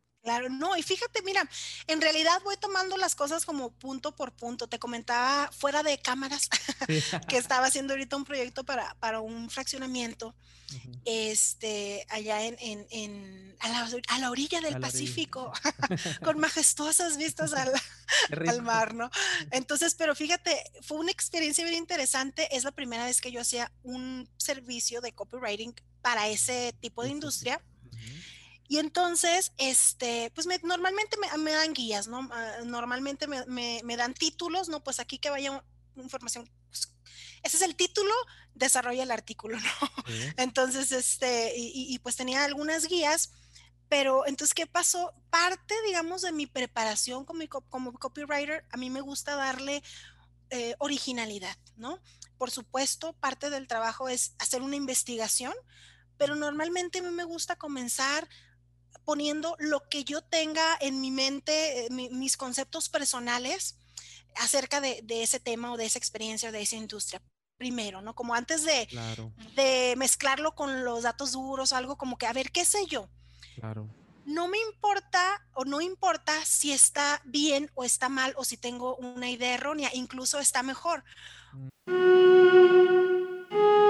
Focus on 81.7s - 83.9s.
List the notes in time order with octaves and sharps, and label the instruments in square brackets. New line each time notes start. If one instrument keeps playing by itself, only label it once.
[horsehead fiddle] F#4
G#4